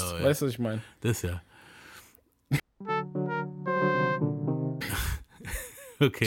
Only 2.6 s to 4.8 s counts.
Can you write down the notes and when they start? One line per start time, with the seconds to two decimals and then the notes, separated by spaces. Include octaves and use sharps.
2.80 G3
2.88 D3 F#3 A4
3.15 D3 F#3
3.29 A#4
3.68 F#3 C5
3.75 G3
3.82 D3 F#3
3.94 C3 D#3
4.21 A#2 D3
4.47 C3 D#3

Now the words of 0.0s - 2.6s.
Genau, ja. Weißt du, was ich meine? Das ja.